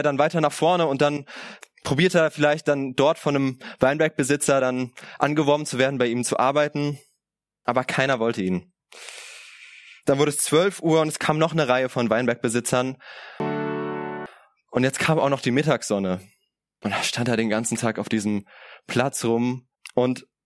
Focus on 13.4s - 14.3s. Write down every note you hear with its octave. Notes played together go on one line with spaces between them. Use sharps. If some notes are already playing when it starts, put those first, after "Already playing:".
Already playing: D3 F#3 A3 F#4 A4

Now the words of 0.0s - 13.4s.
dann weiter nach vorne und dann probierte er vielleicht dann dort von einem Weinbergbesitzer dann angeworben zu werden, bei ihm zu arbeiten. Aber keiner wollte ihn. Dann wurde es zwölf Uhr und es kam noch eine Reihe von Weinbergbesitzern.